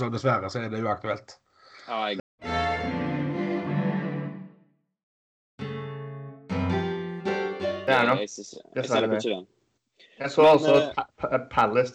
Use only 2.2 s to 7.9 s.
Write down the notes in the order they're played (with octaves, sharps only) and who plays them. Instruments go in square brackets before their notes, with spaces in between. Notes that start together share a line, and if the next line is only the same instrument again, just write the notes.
[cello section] E2 D#4 A4 C#5 F5
A2 D3 F3 B3 C4 D4
E3 G3 D4 F4
D3 E3 F#3 G3 A3
[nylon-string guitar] C#3 A3
F#2 B2 E3 C4 B4
F3 G4
D4 F#4 G4 A4 A#4 C5
F4 F#4 C5 D5 D#5